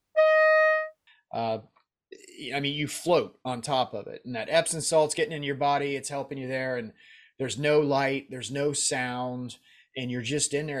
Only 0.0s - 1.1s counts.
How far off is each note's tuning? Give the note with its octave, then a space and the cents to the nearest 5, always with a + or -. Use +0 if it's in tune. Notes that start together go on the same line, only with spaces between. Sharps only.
D#5 +10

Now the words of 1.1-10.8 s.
uh, I mean, you float on top of it, and that Epsom salt's getting in your body. It's helping you there, and there's no light, there's no sound and you're just in there.